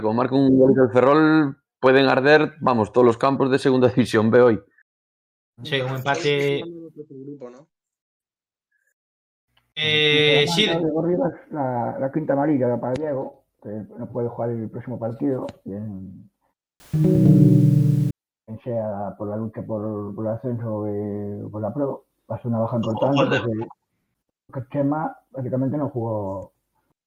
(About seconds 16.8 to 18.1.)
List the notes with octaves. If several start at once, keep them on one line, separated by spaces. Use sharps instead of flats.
D#3
F#3
B2
D3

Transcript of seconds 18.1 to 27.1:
sea por la lucha por, por el ascenso o por la prueba. Va a ser una baja importante porque, porque Chema básicamente no jugó